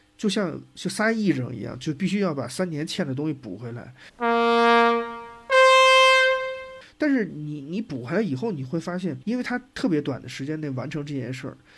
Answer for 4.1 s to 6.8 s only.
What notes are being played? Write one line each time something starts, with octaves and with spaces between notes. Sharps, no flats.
A#3
C5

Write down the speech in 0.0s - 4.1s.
就像就仨亿人一样，就必须要把三年欠的东西补回来。